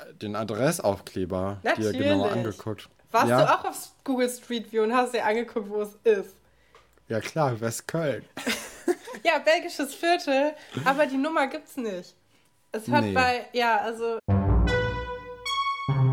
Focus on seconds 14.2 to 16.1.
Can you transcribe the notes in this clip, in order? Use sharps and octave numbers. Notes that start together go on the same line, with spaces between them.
G2
A#1
B4
C#6
C3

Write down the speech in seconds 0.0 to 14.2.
den Adressaufkleber dir genauer angeguckt? Warst ja? du auch auf Google Street View und hast dir angeguckt, wo es ist? Ja klar, Westköln. ja, belgisches Viertel, aber die Nummer gibt's nicht. Es hört nee. bei, ja, also,